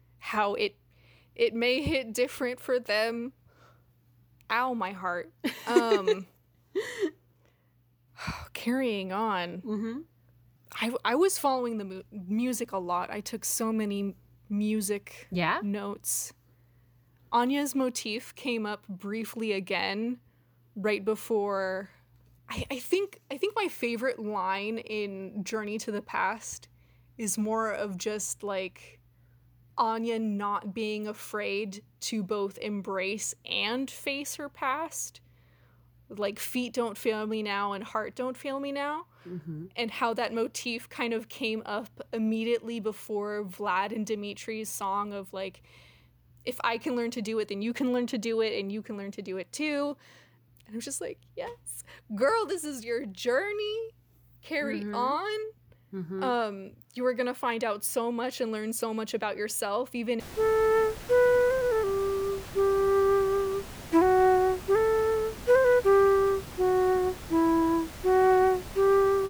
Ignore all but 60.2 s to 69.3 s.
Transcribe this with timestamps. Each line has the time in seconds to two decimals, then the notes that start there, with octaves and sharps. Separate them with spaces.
60.37 A4
61.09 B4
61.51 C5
61.62 B4
61.72 A4
61.83 G4
62.55 G4
63.92 E4
64.01 F#4
64.68 G4
64.75 A4
65.47 B4
65.55 C5
65.65 B4
65.84 G4
66.58 F#4
67.30 E4
68.04 F#4
68.76 G4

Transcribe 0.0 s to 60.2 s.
how it it may hit different for them. Ow, my heart. Um carrying on. mm-hmm. I I was following the mu- music a lot. I took so many music Yeah. notes. Anya's motif came up briefly again right before I, I think I think my favorite line in Journey to the Past is more of just like Anya not being afraid to both embrace and face her past. Like feet don't fail me now and heart don't fail me now Mm-hmm. and how that motif kind of came up immediately before Vlad and Dimitri's song of like, if I can learn to do it, then you can learn to do it, and you can learn to do it too. And I'm just like, yes, girl, this is your journey. Carry Mhm. on. Mm-hmm. Um, you are gonna find out so much and learn so much about yourself, even